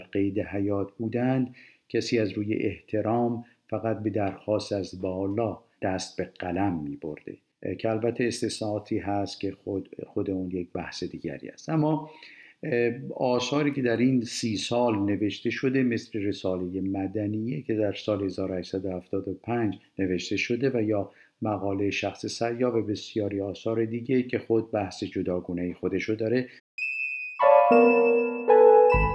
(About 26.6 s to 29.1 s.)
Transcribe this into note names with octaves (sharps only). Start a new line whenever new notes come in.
D#7 E7
C#5 D5 F5 A5 B5 C#6
B3 A#4 E7
A4 B4 G#5 A5
G#1 B5 E7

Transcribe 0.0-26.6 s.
قید حیات بودند کسی از روی احترام فقط به درخواست از بالا دست به قلم می برده که البته استثناءاتی هست که خود, خود اون یک بحث دیگری است. اما آثاری که در این سی سال نوشته شده مثل رساله مدنیه که در سال 1875 نوشته شده و یا مقاله شخص سیا و بسیاری آثار دیگه که خود بحث جداگونه خودشو داره